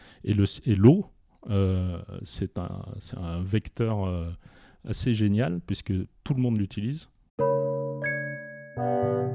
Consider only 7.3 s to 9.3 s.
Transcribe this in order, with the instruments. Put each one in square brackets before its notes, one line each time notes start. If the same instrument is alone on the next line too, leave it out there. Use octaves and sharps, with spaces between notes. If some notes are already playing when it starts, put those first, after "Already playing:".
[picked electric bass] C#3 A3 D4 [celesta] A#4 C#5 B5
[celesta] D5 G#6 C#7
[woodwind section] G2 B3 [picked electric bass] B2
[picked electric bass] A2 C3 E3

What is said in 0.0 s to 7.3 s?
Et l'eau, c'est un, un, vecteur assez génial puisque tout le monde l'utilise.